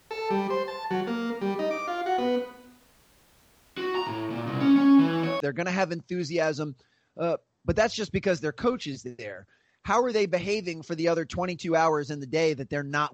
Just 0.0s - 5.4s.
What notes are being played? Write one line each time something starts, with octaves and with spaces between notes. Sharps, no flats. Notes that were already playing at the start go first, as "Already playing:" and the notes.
A4
G3
C5
A5
F#3
A#3
G3
D#4
D6
F4
F#4
B3
F#4
A#5
A2
A#2
C2
C#4
C#4
E3
C#5